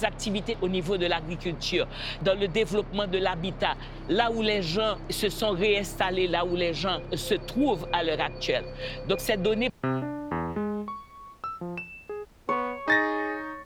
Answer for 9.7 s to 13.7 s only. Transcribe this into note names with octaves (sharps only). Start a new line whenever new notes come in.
C3
D4
E2
G#3
C#6
E6
F3
E7
G#4
B3 C#5
D#4 G#4 A6 A#6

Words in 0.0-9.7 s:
activités au niveau de l'agriculture, dans le développement de l'habitat, là où les gens se sont réinstallés, là où les gens se trouvent à l'heure actuelle. Donc ces données